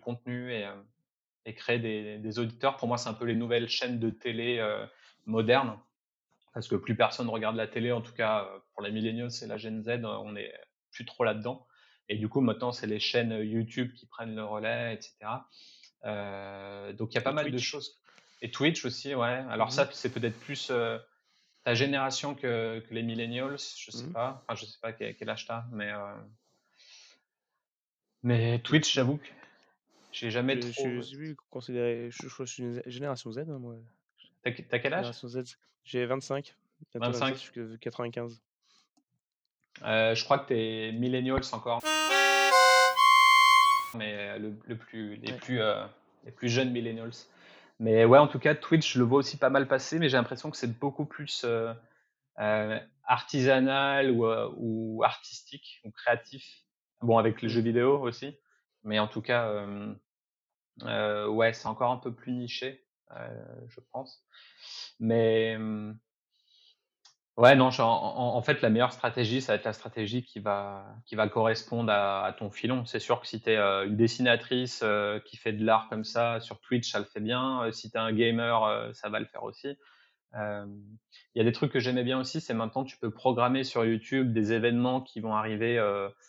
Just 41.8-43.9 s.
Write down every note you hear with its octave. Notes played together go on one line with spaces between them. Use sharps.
D#4
C#4 G4
C5 F#5
C6 C#6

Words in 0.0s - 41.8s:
contenu et et créer des des auditeurs. Pour moi, c'est un peu les nouvelles chaînes de télé, modernes parce que plus personne regarde la télé, en tout cas, pour les millennials et la Gen Z, on est plus trop là-dedans et du coup, maintenant, c'est les chaînes YouTube qui prennent le relais et cetera. Heu, donc il y a pas Et mal de choses et Twitch aussi, ouais. Alors Mmh mh. ça, c'est peut-être plus, heu, ta génération que que les millennials, je sais Mmh mh. pas. Enfin, je sais pas quel quel âge tu as, mais, mais Twitch, j'avoue que j'ai jamais Je trop je suis considéré je je suis une génération Z, hein, moi. tu as tu as quel âge? Génération Z. J'ai 25, bientôt 27, je 25? suis que 95. Heu, je crois que tu es millennials encore,